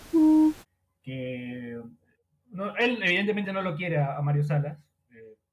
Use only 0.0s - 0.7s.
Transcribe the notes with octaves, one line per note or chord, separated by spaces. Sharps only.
E4
D#4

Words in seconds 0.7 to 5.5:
que no, él evidentemente no lo quiere a, a Mario Salas, eh,